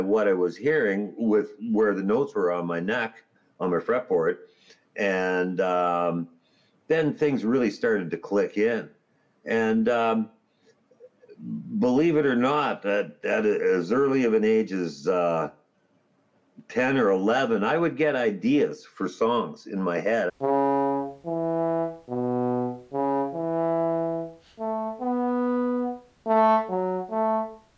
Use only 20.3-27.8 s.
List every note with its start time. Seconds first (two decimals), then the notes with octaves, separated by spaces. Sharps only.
20.42 C#3
21.26 E3
22.09 B2
22.93 C#3
23.34 E3
24.60 A3
25.01 B3
26.27 A3
26.69 F#3
27.10 A3